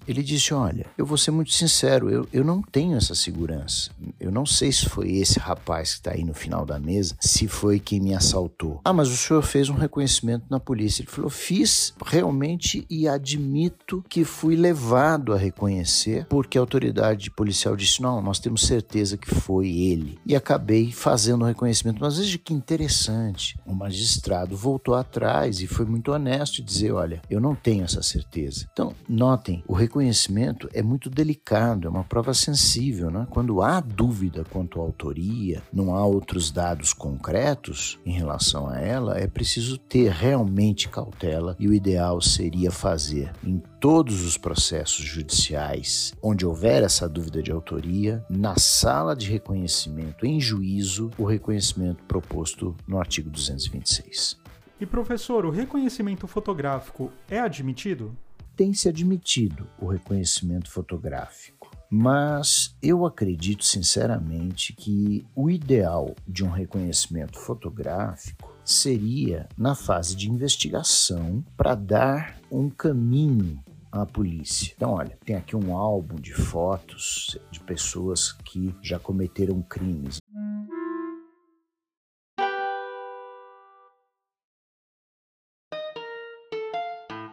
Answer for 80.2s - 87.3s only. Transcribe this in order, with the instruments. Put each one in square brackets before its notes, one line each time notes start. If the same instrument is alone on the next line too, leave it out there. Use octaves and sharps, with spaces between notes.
[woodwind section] G#3
E4 F4
[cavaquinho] G4 B4 G5
[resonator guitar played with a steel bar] D#5
A#4
A4
F5
A2